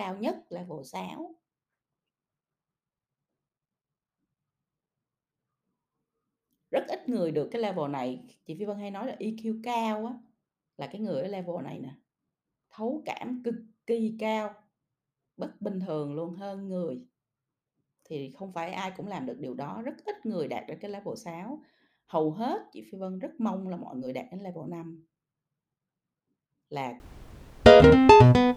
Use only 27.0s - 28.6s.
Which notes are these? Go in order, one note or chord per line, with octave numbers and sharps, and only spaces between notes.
A#3 G#4 B4 D#5 F5
D#2 C4 A#4
C4
G#4 A5
B2
B3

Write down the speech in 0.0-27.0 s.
cao nhất, là level 6. Rất ít người được cái level này, chị Phi Vân hay nói là EQ cao á, là cái người ở level này nè. Thấu cảm cực kỳ cao, bất bình thường luôn, hơn người. Thì không phải ai cũng làm được điều đó, rất ít người đạt được cái level 6. Hầu hết chị Phi Vân rất mong là mọi người đạt đến level 5. Là